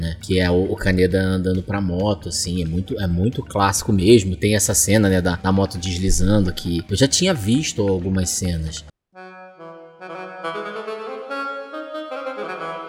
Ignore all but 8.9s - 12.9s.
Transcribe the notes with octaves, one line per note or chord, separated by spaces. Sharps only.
F#3
E3
F#3
E3
F#3
E3
G#3
G#3
A3
A3
A3
C4
C#4
D#4
D#4
C4
C#4
C4
G#3
E3
F#3
E3